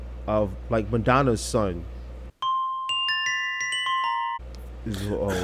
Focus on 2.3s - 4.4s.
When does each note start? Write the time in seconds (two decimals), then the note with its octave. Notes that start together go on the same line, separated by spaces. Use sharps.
2.42 C6
2.89 F7
3.09 A6
3.26 B6
3.61 B6
3.72 F#7
3.86 C6
4.04 A#5